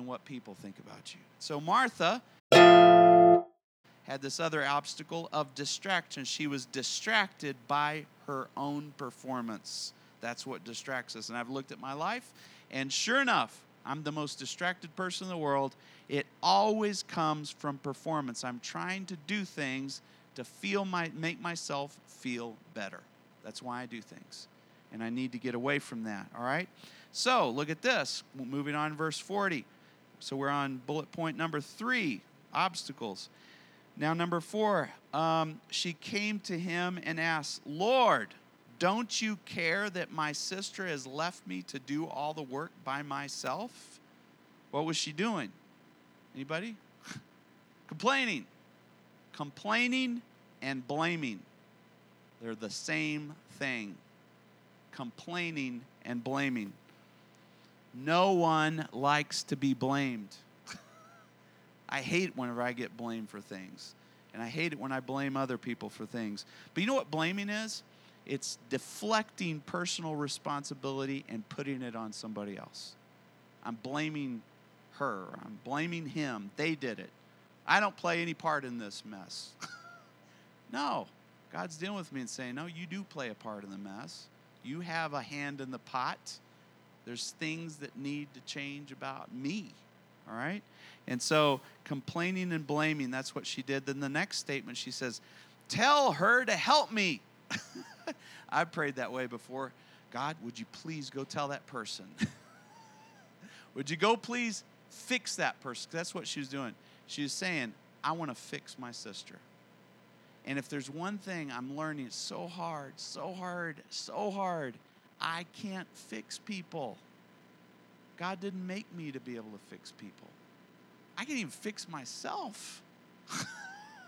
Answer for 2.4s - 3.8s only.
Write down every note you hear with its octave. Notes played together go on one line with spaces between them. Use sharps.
A2 F3 F4 E5